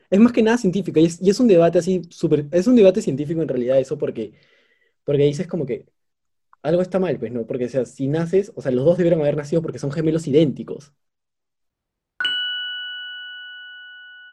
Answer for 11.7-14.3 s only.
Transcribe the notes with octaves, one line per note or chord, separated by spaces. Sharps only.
F#6 F#7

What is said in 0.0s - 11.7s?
es más que nada científico, y es, y es un debate así, súper, es un debate científico en realidad eso, porque, porque dices como que algo está mal, pues, ¿no? Porque, o sea, si naces, o sea, los dos debieron haber nacido porque son gemelos idénticos.